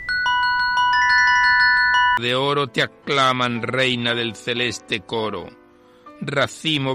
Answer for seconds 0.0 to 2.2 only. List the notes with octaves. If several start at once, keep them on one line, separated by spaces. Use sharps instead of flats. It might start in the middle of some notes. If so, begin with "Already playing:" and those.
Already playing: B6
F#6
B5
F#6
F#6
B5
B5 A6
B6
F#6 A6
B6
B5 A6
B6
F#6 A6
F#6 A6
F#6
B5